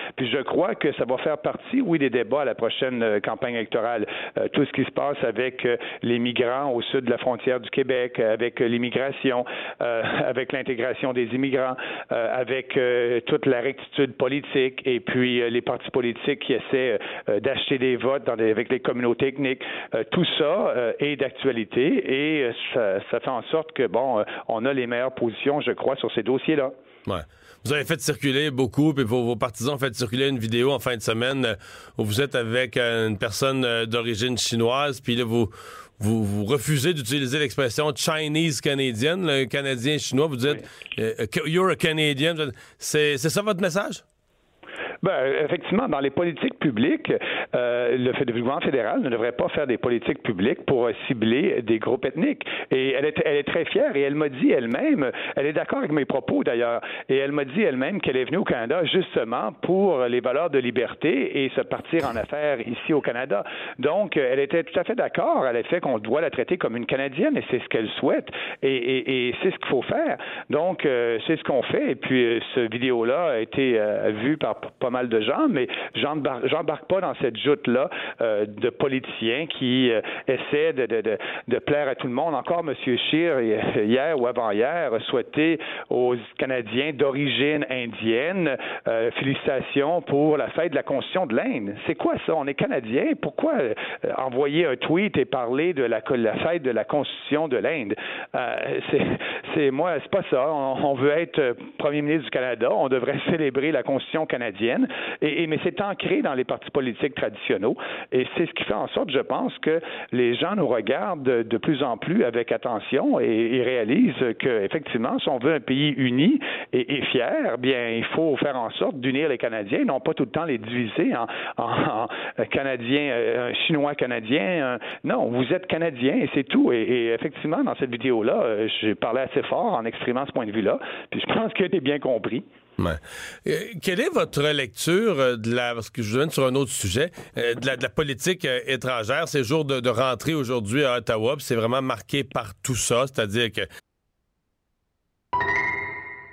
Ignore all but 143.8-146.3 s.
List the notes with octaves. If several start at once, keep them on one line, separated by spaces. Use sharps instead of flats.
B5
A#6
B6
C7